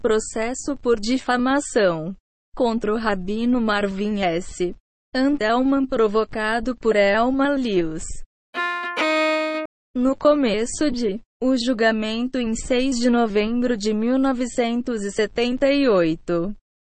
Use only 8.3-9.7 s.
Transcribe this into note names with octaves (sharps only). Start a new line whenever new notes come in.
F4
D#4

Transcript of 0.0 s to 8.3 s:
processo por difamação contra o rabino Marvin S. Andelman provocado por Elma Lewis.